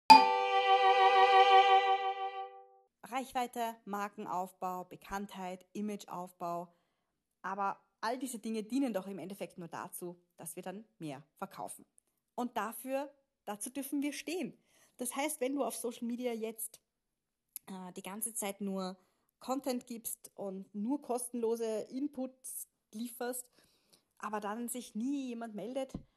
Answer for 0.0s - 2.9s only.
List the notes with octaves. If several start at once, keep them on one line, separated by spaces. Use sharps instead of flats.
G4 B4 A5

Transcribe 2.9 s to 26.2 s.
Reichweite, Markenaufbau, Bekanntheit, Imageaufbau. Aber all diese Dinge dienen doch im Endeffekt nur dazu, dass wir dann mehr verkaufen. Und dafür, dazu dürfen wir stehen. Das heißt, wenn du auf Social Media jetzt äh, die ganze Zeit nur Content gibst und nur kostenlose Inputs lieferst, aber dann sich nie jemand meldet,